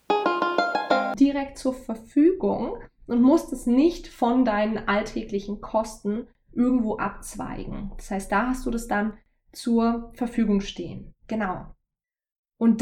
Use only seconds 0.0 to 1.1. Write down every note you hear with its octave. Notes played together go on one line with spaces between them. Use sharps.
G#4
F4
F4
F5
G#5
G#3 C4 F5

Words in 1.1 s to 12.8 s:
direkt zur Verfügung und musst es nicht von deinen alltäglichen Kosten irgendwo abzweigen. Das heißt, da hast du das dann zur Verfügung stehen. Genau. Und